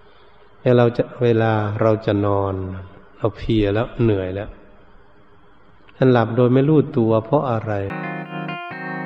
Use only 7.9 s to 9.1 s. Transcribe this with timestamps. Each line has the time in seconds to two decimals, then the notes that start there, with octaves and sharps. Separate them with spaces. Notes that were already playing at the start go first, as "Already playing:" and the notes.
Already playing: D#3 F#3 C4
8.03 F4
8.26 F4
8.48 F4
8.71 D#3 F#3 C4 F#4